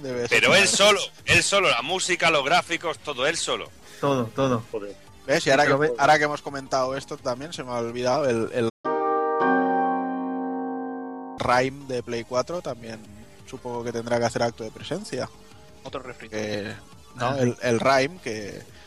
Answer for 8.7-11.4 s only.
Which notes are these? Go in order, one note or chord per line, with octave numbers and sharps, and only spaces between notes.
D#4 G4 A#4
F#3 C4 G5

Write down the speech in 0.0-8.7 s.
Debe Pero él solo, él solo, la música, los gráficos, todo él solo. Todo, todo. Joder. ¿Ves? Y ahora que, ahora que hemos comentado esto también, se me ha olvidado, el, el